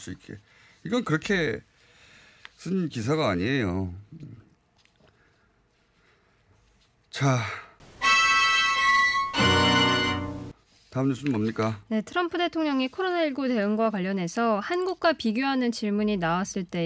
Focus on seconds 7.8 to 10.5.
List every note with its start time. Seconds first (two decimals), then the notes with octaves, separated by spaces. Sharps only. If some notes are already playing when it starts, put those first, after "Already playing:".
8.03 C#6 E6 G6 B6
8.74 C#6 B6
9.36 F#2 B2 D4 A#4 C6 F#6